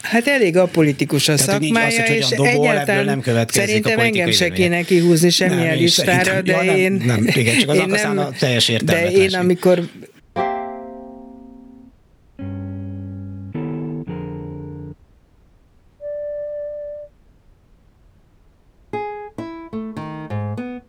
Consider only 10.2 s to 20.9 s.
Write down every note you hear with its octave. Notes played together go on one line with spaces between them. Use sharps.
A#3 C4 G4 E5
G2 C#4
D#3 B3 E4 G4 A4 C#5
F2 D3 F3 G#4 A#4
D5
G#4
E4
A3
D#3
G#2
B3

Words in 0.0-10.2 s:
Hát elég apolitikus a Tehát, szakmája, az, és dobol, egyáltalán nem szerintem a engem se kéne kihúzni semmilyen nem, listára, de én... Nem, igen, csak az én nem, a teljes De én amikor